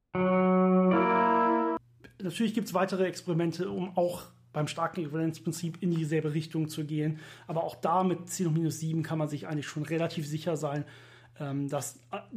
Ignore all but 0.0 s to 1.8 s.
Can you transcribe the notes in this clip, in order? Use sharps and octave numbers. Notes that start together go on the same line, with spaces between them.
F#3
A#3 E4 D5